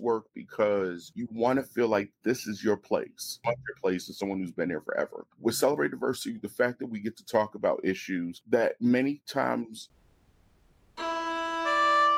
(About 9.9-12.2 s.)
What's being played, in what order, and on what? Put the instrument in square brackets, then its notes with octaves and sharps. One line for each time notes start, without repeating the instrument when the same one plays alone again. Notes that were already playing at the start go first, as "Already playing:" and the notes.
[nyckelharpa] E4
[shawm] D5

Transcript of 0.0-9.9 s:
work because you want to feel like this is your place. Your place is someone who's been there forever. With Celebrate Diversity, the fact that we get to talk about issues that many times